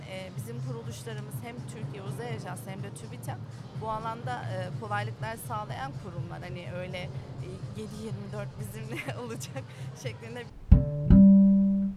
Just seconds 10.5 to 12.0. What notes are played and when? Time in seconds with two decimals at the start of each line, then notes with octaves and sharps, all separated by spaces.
10.72 D3
11.10 G3